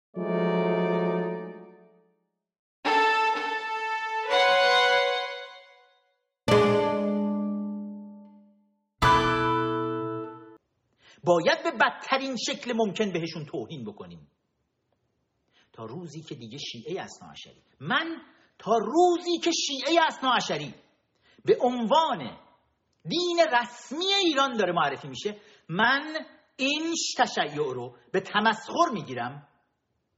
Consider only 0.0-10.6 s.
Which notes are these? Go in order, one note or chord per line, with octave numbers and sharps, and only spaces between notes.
F3 F#3 G#3 A3 D#4 D5
A4
A4
B4 C#5 F#5 C6
G#3 D4
B2 E4 A4 B5 D6 F#6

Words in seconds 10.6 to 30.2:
باید به بدترین شکل ممکن بهشون توهین بکنیم. تا روزی که دیگه شیعه اسنا عشری من تا روزی که شیعه اسنا عشری به عنوان دین رسمی ایران داره معرفی میشه. من این تشیع رو به تمسخر می‌گیرم